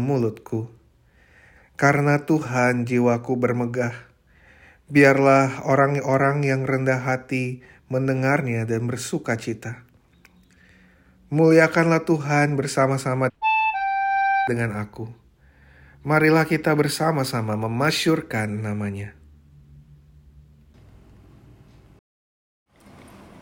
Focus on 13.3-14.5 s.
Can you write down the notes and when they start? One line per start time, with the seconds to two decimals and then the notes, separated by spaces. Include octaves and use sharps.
13.42 A5
13.73 G5